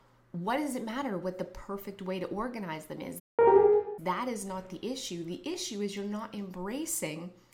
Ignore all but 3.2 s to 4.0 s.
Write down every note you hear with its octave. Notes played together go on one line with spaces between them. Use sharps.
A#4
G4
G#4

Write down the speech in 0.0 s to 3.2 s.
What does it matter what the perfect way to organize them is?